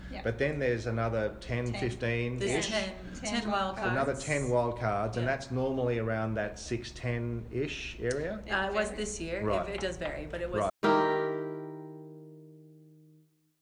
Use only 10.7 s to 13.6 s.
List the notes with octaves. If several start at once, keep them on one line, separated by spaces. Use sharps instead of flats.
D#3 E4 G4 A#4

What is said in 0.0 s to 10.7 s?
Yeah. But then there's another 10, 15 There's ish. 10, 10, 10 wild cards. Another 10 wild cards, and that's normally around that 6 10 ish area. Uh, it was this year. Right. It, it does vary, but it was Right.